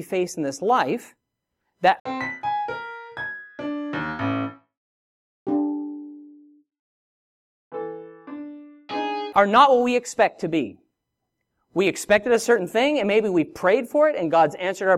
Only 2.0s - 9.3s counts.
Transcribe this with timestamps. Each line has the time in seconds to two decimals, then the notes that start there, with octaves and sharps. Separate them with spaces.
2.05 C4
2.21 B6
2.43 G#5
2.68 A#4
3.17 G#6
3.59 D4
3.93 D#2
4.19 A1
5.47 D4 G4
7.72 E3 A4
8.27 D4
8.91 D4 D#4 G#4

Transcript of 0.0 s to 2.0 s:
face in this life that